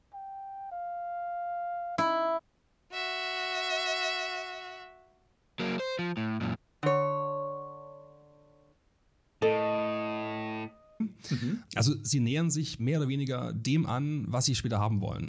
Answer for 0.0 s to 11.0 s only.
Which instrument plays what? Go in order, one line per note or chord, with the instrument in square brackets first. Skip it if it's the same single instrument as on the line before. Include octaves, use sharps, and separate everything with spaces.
[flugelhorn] G5
F5
[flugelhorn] D#4 [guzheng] E4
[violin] F#4 E5
[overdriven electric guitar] F#3 A#3
C5
F3
A2
F#2 A#2
[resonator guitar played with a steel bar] D3 C#5
[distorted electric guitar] A2 [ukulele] A4 [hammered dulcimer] D#5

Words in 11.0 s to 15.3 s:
Mhm. Also sie nähern sich mehr oder weniger dem an, was sie später haben wollen.